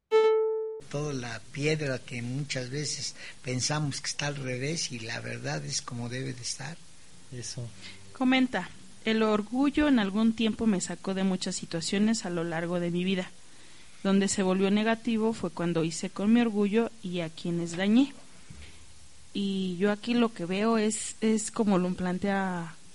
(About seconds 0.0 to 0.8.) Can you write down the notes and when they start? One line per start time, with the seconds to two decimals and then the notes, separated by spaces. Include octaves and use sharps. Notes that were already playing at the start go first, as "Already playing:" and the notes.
0.12 A4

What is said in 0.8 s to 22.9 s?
todo la piedra que muchas veces pensamos que está al revés y la verdad es como debe de estar. Eso. Comenta, el orgullo en algún tiempo me sacó de muchas situaciones a lo largo de mi vida. Donde se volvió negativo fue cuando hice con mi orgullo y a quienes dañé. Y yo aquí lo que veo es, es como lo plantea